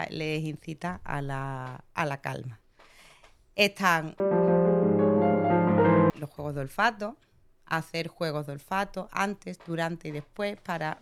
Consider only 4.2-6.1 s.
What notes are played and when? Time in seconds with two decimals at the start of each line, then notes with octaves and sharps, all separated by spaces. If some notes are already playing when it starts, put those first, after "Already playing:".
Already playing: G3
4.31 F3
4.48 F3
4.65 G#3
4.82 G#2
4.99 G#3 C#5
5.16 F3
5.22 F5
5.33 G#2
5.44 F5
5.50 F3
5.67 G#2
5.78 A#4
5.84 E3 C5